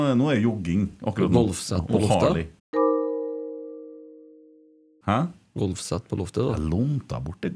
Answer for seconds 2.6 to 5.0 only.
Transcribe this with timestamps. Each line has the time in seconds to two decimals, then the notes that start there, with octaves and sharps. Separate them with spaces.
2.73 D#4 A#4 C5 G#5 B5 D6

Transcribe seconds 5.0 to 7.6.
Hæ? Golfsett på loftet, Jeg da. lånte bort det.